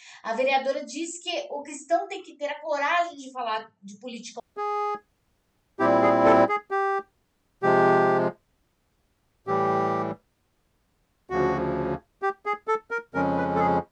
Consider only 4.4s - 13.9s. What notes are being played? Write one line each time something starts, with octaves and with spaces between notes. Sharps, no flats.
G#4
A#2 G3 C4 E4 G4
G#4
A4
G#4
G4
C3 F3 G#3 G4
A2 E3 G3 G4
D2 C#3 F3 F#4
G4
G#4
A4
A#4
F2 C#3 F3 G#3 C#4 A#4
B4
A4
G#4